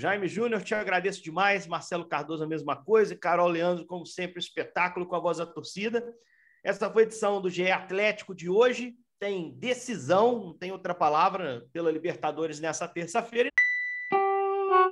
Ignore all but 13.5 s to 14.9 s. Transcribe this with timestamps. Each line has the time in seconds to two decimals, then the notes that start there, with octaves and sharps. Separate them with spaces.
13.58 B6
14.12 G4
14.71 F#4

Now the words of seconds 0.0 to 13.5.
Jaime Júnior, te agradeço demais. Marcelo Cardoso, a mesma coisa. Carol Leandro, como sempre, espetáculo com a voz da torcida. Essa foi a edição do GE Atlético de hoje. Tem decisão, não tem outra palavra, pela Libertadores nessa terça-feira.